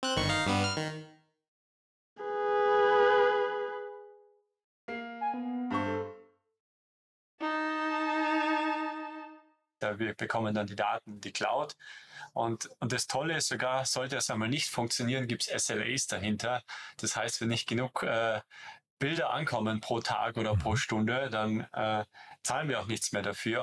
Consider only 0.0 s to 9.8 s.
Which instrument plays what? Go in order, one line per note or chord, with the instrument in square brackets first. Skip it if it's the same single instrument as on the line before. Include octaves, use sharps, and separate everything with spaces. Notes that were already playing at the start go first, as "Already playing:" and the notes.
[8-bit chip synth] C4 F#6
G1 D#3 C#6
D#4 F5
G2 G3 B3
F6
D#3
[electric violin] G#4 B4
[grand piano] A#3 C7
[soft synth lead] G#5
B3
[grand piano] G2 C5 C#6
[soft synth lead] A4
[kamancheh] D#4 A5